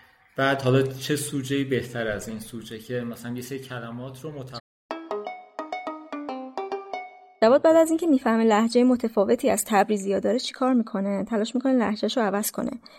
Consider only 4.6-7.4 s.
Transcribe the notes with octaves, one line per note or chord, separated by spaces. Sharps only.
E4
G#3
F#5
D#4
F#5
D#4
D4
C4
G4
G4
F#5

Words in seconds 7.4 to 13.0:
جواد بعد از اینکه می‌فهمه لحجه متفاوتی از تبریزی داره چیکار می‌کنه تلاش می‌کنه لهجهش رو عوض کنه